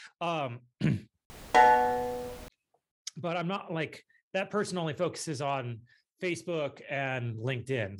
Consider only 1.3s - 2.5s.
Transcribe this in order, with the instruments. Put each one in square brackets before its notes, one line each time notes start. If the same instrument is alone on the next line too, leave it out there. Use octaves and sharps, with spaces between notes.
[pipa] B2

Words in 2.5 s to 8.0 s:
but I'm not like that person only focuses on Facebook and LinkedIn.